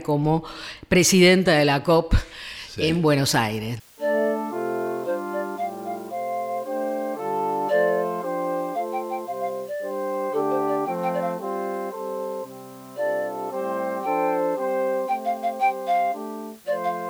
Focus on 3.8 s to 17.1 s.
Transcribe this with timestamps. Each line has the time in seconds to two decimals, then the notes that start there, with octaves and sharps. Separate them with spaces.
4.00 A3 D4 A4 D5
4.52 C3 A3 F4
5.05 G3 D4 F4 C5
5.33 D5
5.58 A2 G3 F4 F5
5.85 F5
6.11 C3 A3 F4 C5 F5
6.65 A3 D4 G4 C5
7.16 D3 G3 D4 F4 A4
7.69 F3 A3 F4 A4 C5 D5
8.22 F3 D4 G4 C5
8.75 A3 F4 A4 C5 F5
8.93 G5
9.10 G5
9.27 C3 G3 F4 C5 F5
9.40 F5
9.68 D5
9.81 G3 D4 G4 C5
10.33 D3 A3 D4 G4 A4
10.51 C5
10.68 D5
10.86 F3 A3 C4 G5
11.03 G5
11.14 D5
11.22 F5
11.39 G3 C4 F4 C5
11.91 G3 C4 A4 C5
12.44 C3 G3 C4
12.97 C3 G3 D4 F4 A4 D5
13.50 A2 G3 C4 G4 C5
14.03 F3 D4 A4 C5 G5
14.56 G3 C4 G4 C5
15.08 A3 C4 G4 C5 G5
15.25 F5
15.43 F5
15.60 G3 C4 G4 C5 G5
15.87 F5
16.13 A3 D4 G4
16.67 F3 A3 F4 C5 D5
16.84 F5